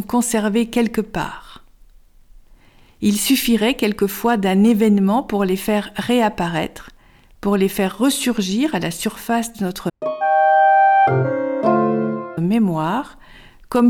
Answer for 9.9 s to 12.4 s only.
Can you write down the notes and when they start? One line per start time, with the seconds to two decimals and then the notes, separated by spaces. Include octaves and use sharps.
10.02 D#5 C#6
10.21 G5
11.07 F2 A2 C3 F5
11.25 C#4 D#4 C5
11.63 A2 D3 A3 F4 C5 E5